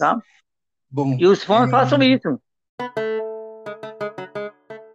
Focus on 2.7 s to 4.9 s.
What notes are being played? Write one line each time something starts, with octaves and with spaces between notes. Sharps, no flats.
B3
A3
G#3
A3
G#3
F#3
G#3
A3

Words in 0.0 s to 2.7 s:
Tá? Bom, e os fãs é... façam isso.